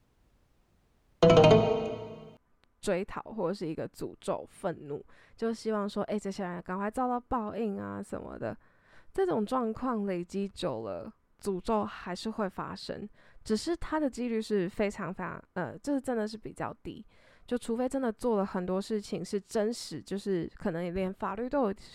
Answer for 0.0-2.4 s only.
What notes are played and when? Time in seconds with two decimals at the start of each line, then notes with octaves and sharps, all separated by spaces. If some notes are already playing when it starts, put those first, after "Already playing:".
1.23 E3
1.30 E4
1.37 D#3
1.44 D#4
1.51 A3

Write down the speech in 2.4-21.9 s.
追讨，或者是一个诅咒、愤怒，就希望说：“哎，这些人赶快遭到报应啊什么的。”这种状况累积久了，诅咒还是会发生，只是它的几率是非常非常呃，就是真的是比较低。就除非真的做了很多事情是真实，就是可能连法律都有